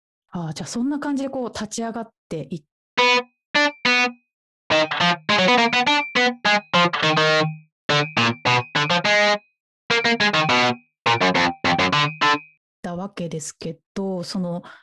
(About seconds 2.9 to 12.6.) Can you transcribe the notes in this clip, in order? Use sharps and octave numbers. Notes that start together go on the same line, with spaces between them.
B3
D4
B3
D#3
F3
G#3
F#3
B3
A#3
B3
D4
B3
G#3
F3
D#3
D#3
D3
A#2
B2
D3
F3
G#3
A#3
A#3
G#3
D#3
B2
A#2
F#2
F2
F2
F#2
D3
D3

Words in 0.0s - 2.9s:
ああじゃあそんな感じでこう立ち上がっていっ